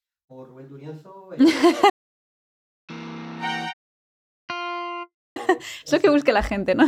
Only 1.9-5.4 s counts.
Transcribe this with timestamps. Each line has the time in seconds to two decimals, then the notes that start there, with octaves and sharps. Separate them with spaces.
2.90 E3 A#3
3.40 F#5 G5 A#5
4.50 F4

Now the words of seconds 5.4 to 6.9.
es lo que busca la gente, ¿no?